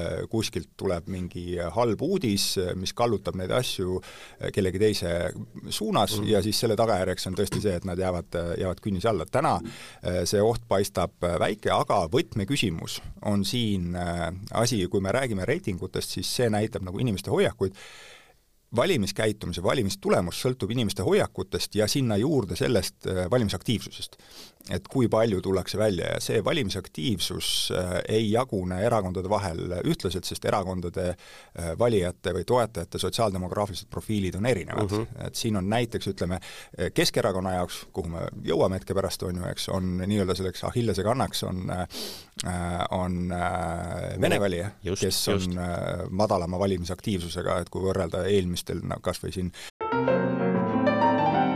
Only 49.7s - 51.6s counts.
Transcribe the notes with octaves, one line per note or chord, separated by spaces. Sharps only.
A4
C3 A#4
F#3 A#3 C5
C3
F#3 A#3
A2
A3 C4
A2 D5
A3 C4 A#5
D#3 A5
G5
G3 C4 F#5